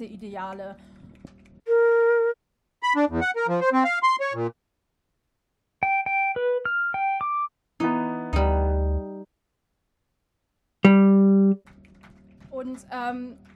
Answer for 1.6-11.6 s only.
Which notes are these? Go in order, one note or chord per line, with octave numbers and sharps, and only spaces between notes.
A#4
B5
D4
E2
F#5
A#4
F3
C5
C4
F5
C6
C#5
A#2
G5
G5
B4
F6
G5
D6
E3 B3 D#4
D2 G3 D#4
G3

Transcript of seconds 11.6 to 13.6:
Und ähm,